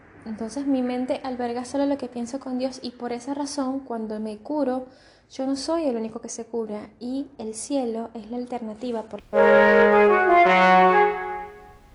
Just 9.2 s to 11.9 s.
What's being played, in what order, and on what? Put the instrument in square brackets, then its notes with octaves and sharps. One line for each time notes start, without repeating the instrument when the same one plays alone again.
[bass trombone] G#3 [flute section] A#4 C#5
[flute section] G#4
F#4
F4
[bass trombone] F#3 [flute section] F#4
[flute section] G#4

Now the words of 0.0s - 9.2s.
Entonces mi mente alberga solo lo que pienso con Dios y por esa razón cuando me curo, yo no soy el único que se cura y el cielo es la alternativa por